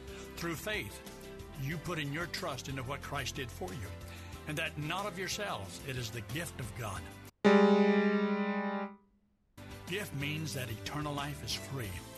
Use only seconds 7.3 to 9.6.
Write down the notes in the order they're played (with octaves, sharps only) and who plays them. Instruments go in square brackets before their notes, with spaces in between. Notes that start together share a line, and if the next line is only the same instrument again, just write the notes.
[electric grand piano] G3 G#3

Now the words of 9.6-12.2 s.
Gift means that eternal life is free.